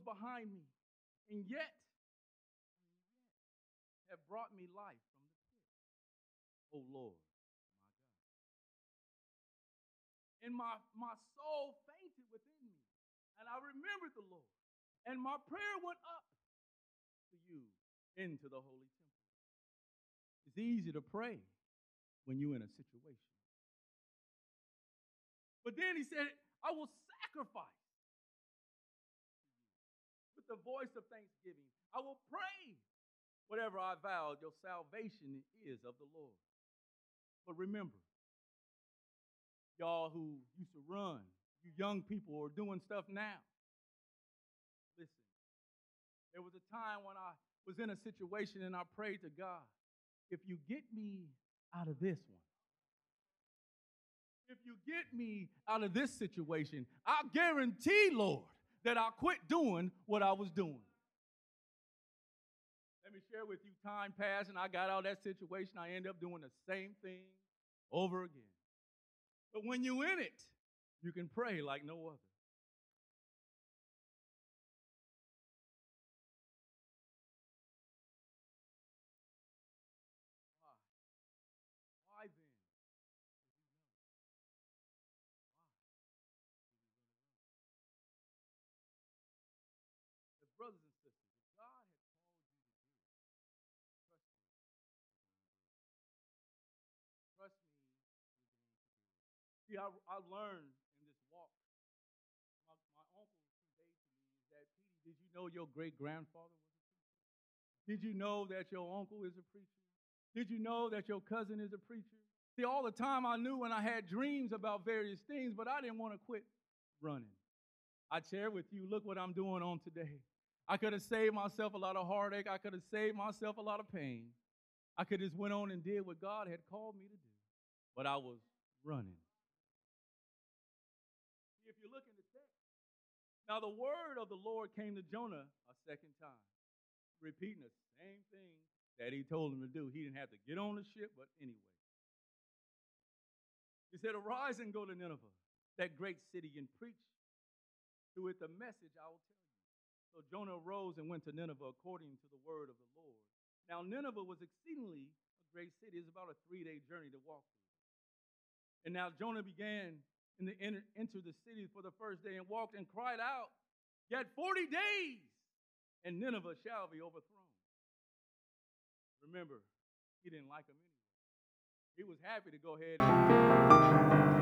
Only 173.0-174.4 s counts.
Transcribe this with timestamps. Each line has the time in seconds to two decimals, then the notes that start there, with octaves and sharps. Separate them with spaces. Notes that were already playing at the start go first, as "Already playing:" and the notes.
Already playing: C#2 C3 C#6
173.09 F3
173.30 A#3
173.50 C3
173.70 D#3 D6
173.91 G1
174.11 G1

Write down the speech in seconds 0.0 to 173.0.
behind me. And yet, and yet, have brought me life from the pit. Oh Lord, my God. And my, my soul fainted within me. And I remembered the Lord. And my prayer went up to you into the holy temple. It's easy to pray when you're in a situation. But then he said, I will sacrifice to you with the voice of thanksgiving. I will pray Whatever I vowed, your salvation is of the Lord. But remember, y'all who used to run, you young people are doing stuff now. Listen, there was a time when I was in a situation and I prayed to God, if you get me out of this one, if you get me out of this situation, I guarantee, Lord, that I'll quit doing what I was doing. Let me share with you time passed and I got out of that situation. I end up doing the same thing over again. But when you're in it, you can pray like no other. Why? Why then? If brothers and sisters, if God had called you to do it, trust me, you're going to do it. Trust me, you're going to do it. See, I, I learned in this walk. My, my uncle conveyed to me is that, Petey, did you know your great grandfather was a preacher? Did you know that your uncle is a preacher? Did you know that your cousin is a preacher? See, all the time I knew when I had dreams about various things, but I didn't want to quit running. I share with you, look what I'm doing on today. I could have saved myself a lot of heartache. I could have saved myself a lot of pain. I could have just went on and did what God had called me to do. But I was running. If you look in the text, now the word of the Lord came to Jonah a second time, repeating the same thing that he told him to do. He didn't have to get on the ship, but anyway. He said, Arise and go to Nineveh, that great city, and preach to it the message I will tell you. So Jonah arose and went to Nineveh according to the word of the Lord. Now, Nineveh was exceedingly a great city. It's about a three day journey to walk through. And now Jonah began in the enter, enter the city for the first day and walked and cried out, Yet 40 days, and Nineveh shall be overthrown. Remember, he didn't like them anyway. He was happy to go ahead